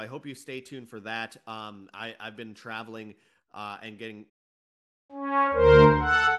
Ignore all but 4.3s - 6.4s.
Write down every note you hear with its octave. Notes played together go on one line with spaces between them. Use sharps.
C#4
D2 A#4 C5
A4 F#5